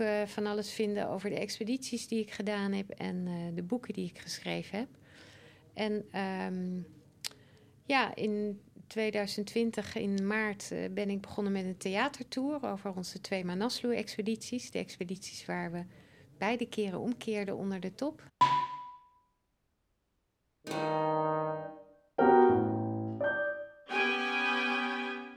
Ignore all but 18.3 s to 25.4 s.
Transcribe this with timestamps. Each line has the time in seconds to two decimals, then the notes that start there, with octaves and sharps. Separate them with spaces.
18.41 B5
20.67 G2 D#3 D#4
22.18 B3 F#4 G4 A#4 G5
22.49 A1
23.21 D5 G6
23.89 B3 C#4 G4 G5 G#5